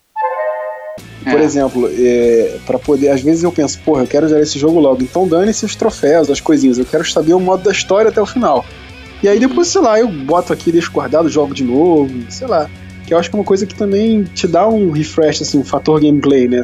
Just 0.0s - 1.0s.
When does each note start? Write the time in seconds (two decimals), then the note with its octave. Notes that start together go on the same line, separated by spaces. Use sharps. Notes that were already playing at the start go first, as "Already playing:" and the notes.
0.15 A5
0.22 C5
0.29 F#5
0.36 D#5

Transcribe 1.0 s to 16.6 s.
Por é. exemplo, é, para poder. Às vezes eu penso, porra, eu quero jogar esse jogo logo. Então dane-se os troféus, as coisinhas. Eu quero saber o modo da história até o final. E aí depois, sei lá, eu boto aqui, deixo guardado, jogo de novo, sei lá. Que eu acho que é uma coisa que também te dá um refresh, assim, um fator gameplay, né?